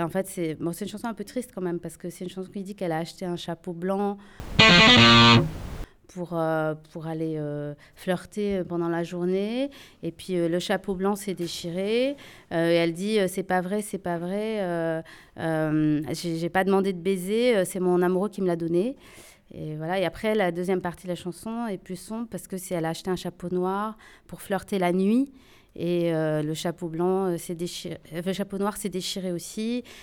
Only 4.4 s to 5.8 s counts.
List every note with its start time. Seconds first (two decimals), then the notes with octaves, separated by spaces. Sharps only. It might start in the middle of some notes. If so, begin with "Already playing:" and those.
4.59 A3
4.69 F3
4.78 A3
4.88 B3
4.97 A#2